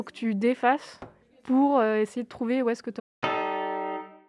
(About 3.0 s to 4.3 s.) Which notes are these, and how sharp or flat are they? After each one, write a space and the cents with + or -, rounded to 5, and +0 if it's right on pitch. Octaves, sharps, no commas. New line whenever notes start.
G3 -25 D#4 +0 A4 -5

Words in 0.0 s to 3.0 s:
que tu défasses pour euh, essayer de trouver où est-ce que tu